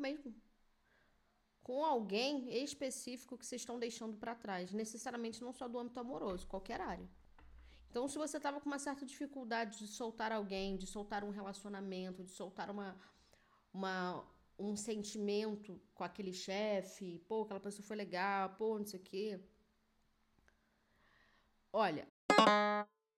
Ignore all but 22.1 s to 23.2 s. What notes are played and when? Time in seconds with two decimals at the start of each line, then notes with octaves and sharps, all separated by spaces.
22.30 G#4
22.38 A3
22.47 G#3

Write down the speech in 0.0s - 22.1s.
mesmo com alguém específico que vocês estão deixando para trás, necessariamente não só do âmbito amoroso, qualquer área. Então, se você estava com uma certa dificuldade de soltar alguém, de soltar um relacionamento, de soltar uma, uma, um sentimento com aquele chefe, pô, aquela pessoa foi legal, pô, não sei o quê. Olha,